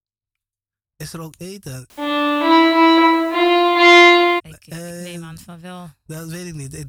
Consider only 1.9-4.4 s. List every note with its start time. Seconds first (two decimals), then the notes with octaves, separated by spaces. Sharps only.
1.99 D4
2.43 E4
2.73 E4
3.32 F4
3.76 F4